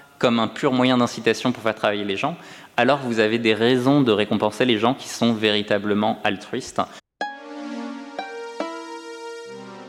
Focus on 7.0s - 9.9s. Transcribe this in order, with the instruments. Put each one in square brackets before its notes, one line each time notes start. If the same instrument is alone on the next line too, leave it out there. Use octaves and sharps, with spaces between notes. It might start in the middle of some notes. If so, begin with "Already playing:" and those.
[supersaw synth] A#3 C#4 D4 [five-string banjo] G#5
[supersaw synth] A#4
[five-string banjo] G5
E4
[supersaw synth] B2 G3 C4